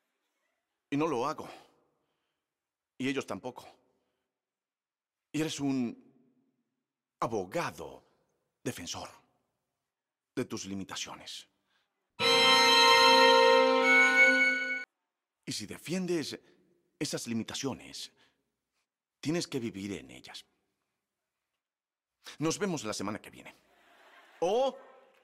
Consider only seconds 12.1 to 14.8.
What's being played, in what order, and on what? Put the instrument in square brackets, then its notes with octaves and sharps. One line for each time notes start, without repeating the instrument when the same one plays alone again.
[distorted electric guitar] C4 B4 [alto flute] A#4 [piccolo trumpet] A#5 [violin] C6 E6
[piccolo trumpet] F#6 [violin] C#7